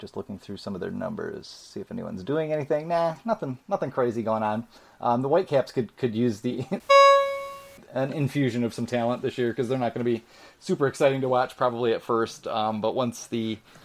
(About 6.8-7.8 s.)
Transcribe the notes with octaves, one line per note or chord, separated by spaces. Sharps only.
C#5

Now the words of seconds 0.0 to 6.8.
Just looking through some of their numbers, see if anyone's doing anything. Nah, nothing nothing crazy going on. Um, the Whitecaps could could use the